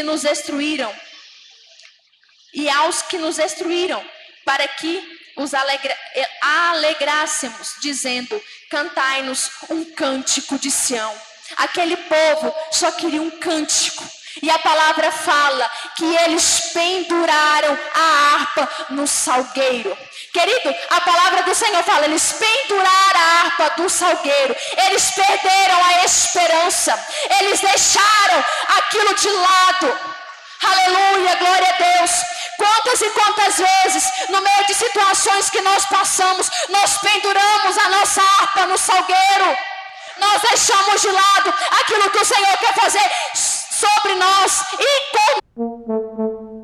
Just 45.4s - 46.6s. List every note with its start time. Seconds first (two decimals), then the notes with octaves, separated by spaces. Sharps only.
45.58 A#3
45.88 A3
46.18 A3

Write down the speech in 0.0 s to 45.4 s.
nos destruíram, e aos que nos destruíram, para que os alegra, alegrássemos, dizendo: Cantai-nos um cântico de Sião. Aquele povo só queria um cântico, e a palavra fala que eles penduraram a harpa no salgueiro. Querido, a palavra do Senhor fala: eles penduraram a harpa do salgueiro, eles perderam a esperança, eles deixaram aquilo de lado. Aleluia, glória a Deus. Quantas e quantas vezes, no meio de situações que nós passamos, nós penduramos a nossa harpa no salgueiro, nós deixamos de lado aquilo que o Senhor quer fazer sobre nós e com